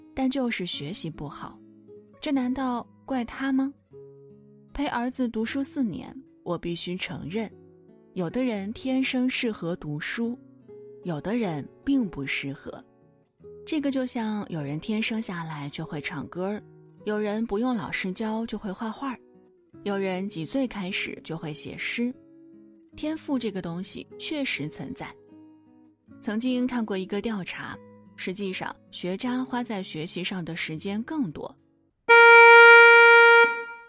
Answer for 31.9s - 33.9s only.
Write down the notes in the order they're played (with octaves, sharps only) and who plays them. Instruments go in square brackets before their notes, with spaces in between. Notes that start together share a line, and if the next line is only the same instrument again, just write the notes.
[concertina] A#4